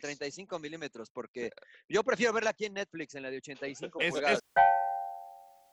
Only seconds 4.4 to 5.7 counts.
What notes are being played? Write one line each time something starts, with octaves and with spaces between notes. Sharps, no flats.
C#5 F5 G5 A5